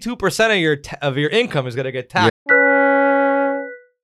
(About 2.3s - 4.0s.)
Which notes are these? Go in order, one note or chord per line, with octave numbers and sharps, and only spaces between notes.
C#4 B4 F#6 B6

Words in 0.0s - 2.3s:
two percent of your ta- of your income is gonna get taxed.